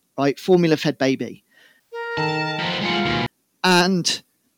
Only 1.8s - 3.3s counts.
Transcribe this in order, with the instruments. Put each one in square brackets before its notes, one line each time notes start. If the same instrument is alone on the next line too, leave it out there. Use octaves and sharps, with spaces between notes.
[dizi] A#4
[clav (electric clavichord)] D#3 A4 A#5 [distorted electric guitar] A5
[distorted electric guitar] F3 B3
[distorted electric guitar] G#3 F#5 [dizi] F4
[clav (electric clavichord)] D#2 [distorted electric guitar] B2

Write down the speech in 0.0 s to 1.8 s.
right, formula fed baby,